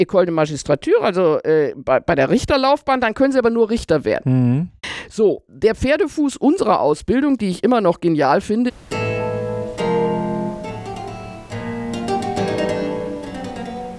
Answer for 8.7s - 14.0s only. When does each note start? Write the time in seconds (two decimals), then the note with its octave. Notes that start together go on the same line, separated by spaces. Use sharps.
8.91 A2 E3 G#3 A4
9.78 C3 F3 G#3 A#4
10.64 A2 A4
10.68 F#3
10.86 G4
10.96 F4
11.07 E4
11.50 A#2 F3 G#3
11.93 F4
12.08 G4
12.22 F#4
12.36 A2 E3 G3 E4
12.48 D#4
12.58 D#4
12.69 D4
13.23 D3 C#4
13.26 F#3
13.34 C4
13.44 B3
13.56 A#3
13.66 B3